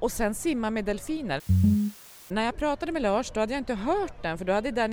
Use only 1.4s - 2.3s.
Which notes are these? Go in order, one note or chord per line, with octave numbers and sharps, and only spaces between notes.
F#2
G#3